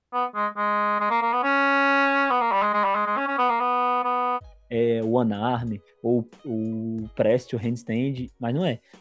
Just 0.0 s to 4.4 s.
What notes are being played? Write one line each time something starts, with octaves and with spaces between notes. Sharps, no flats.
B3
G#3
G#3
G#3
A#3
A#3
B3
C#4
B3
A#3
G3
G#3
G#3
G3
G#3
G#3
C#4
C#4
B3
A#3
B3
B3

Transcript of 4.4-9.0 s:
é o one arm ou o press handstand, mas não é.